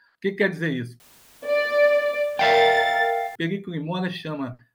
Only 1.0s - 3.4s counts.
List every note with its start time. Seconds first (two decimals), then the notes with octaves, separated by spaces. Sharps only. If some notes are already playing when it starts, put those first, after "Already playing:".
1.46 D5
2.39 A#4 E5 F5 G5 A6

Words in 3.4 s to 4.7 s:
E mora chama